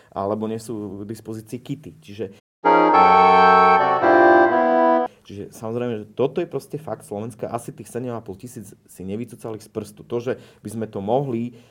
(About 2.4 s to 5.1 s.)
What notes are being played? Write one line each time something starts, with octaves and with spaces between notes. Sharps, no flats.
F3 C#4 D#4 G#4 A#4
F#2 A4 G5 C#6 E6 G6
C3 F#4 D5
G2 A#2 E4 F4 G4 C5
B3 E4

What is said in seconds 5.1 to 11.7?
čiže samozrejme, že toto je proste fakt Slovenska. Asi tých 7,5 tisíc si nevycúcali z prstu. To, že by sme to mohli